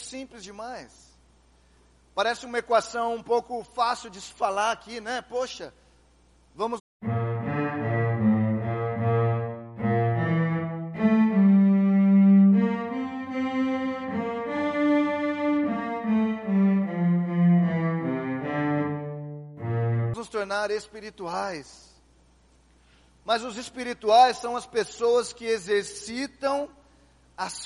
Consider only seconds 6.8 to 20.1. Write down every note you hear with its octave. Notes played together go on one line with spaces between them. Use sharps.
A#2
D3
A#2
A2
A#2
A#2
A#2
E3
A3
G3
A#3
C4
C4
A#3
D4
A#3
A3
G3
F3
F3
E3
C3
D3
A#2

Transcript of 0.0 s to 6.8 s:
simples demais. Parece uma equação um pouco fácil de se falar aqui, né? Poxa, vamos